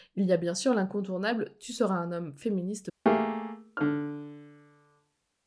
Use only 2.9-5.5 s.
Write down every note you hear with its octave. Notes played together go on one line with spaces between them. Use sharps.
A3 A#3 G4 G#4 A#4
D3 F6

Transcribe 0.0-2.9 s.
il y a bien sûr l'incontournable Tu seras un homme féministe,